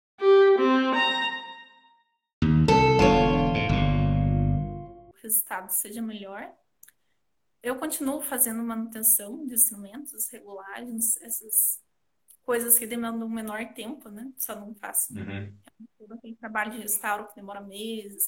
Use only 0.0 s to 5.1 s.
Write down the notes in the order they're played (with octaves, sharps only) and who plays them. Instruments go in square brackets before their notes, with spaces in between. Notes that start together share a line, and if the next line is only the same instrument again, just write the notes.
[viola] G4
C4
A#5
[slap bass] D#2
[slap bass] C2 [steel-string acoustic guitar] A4
[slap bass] E1 D3 [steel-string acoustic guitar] F4 C#5
[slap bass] G#2
G1 A#2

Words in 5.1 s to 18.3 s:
resultado seja melhor. Eu continuo fazendo manutenção de instrumentos, regulagens, essas coisas que demandam um menor tempo, né? Só não faço Uhum. todo aquele trabalho de restauro que demora meses